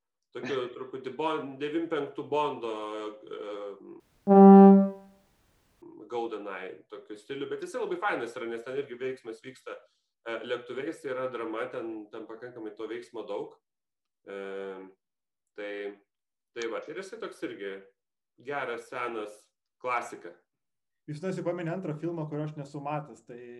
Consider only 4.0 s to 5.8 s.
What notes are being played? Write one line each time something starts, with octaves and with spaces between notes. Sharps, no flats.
G3